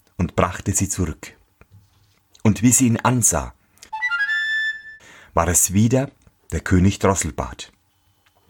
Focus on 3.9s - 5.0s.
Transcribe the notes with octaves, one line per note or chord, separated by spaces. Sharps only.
A5
B6
F6
G#6
A6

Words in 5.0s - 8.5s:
war es wieder der König Drosselbart.